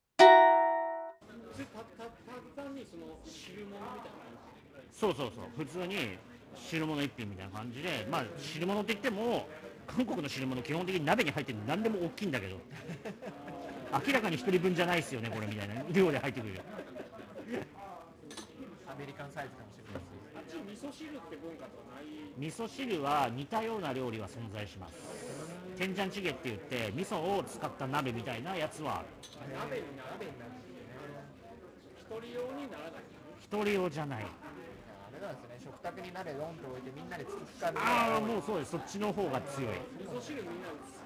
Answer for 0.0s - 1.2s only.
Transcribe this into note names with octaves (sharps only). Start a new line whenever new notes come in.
E4 F#4 A#5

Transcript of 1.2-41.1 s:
それたたにその汁物みたいなそうそうそう。普通に汁物一品みたいな感じでまあ汁物って言っても韓国の汁物基本的に鍋に入ってるの何でも大きいんだけど。明らかに一人分じゃないですよねこれみたいな量で入ってくるよアメリカンサイズかもしれないです。あっち味噌汁って文化とかない？味噌汁は似たような料理は存在します。天ジャンチゲって言って味噌を使った鍋みたいなやつはある。鍋に鍋になるんですね。一人用にならない。一人用じゃない。あれなんですよね食卓に鍋ドンと置いてみんなでつつかみああもうそうです。そっちの方が強い。味噌汁みんなで